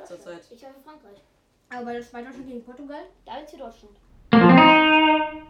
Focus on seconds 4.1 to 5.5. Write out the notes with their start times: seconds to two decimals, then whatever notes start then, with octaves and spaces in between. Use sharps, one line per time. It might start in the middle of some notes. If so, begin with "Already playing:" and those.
4.33 A#3
4.41 F3
4.49 C4
4.58 D#4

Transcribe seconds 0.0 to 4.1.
Deutschland. Ich habe Frankreich. Aber bei, bei Deutschland gegen Portugal, Da bin ich für Deutschland.